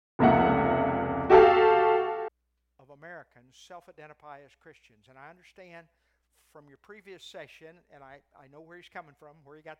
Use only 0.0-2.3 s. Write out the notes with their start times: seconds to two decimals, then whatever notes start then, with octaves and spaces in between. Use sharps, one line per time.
0.19 F1 C#2 A#3 E5 F#5
1.30 F#4 G4 A4 F5 A5